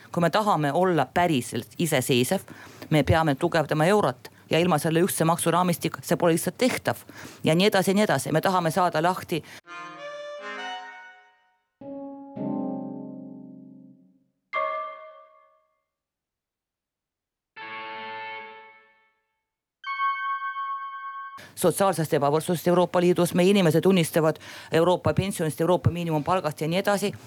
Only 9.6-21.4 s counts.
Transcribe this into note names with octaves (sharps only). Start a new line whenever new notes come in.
D#3 F3 F4
D5
G#3 C4
F#5 A#5
C#4
C#3 F#3 G#3 C4 D4
C#5 D#5 C#6 D6 C7
A4 C#5
C#6 G6